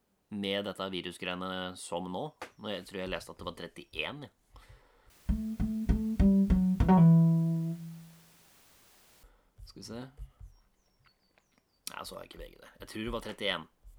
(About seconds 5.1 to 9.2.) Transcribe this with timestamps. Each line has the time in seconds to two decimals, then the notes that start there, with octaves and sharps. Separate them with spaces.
5.29 A3
5.60 A3
5.89 A3
6.20 G3
6.50 F#3
6.80 E3
6.88 F#3
6.97 E3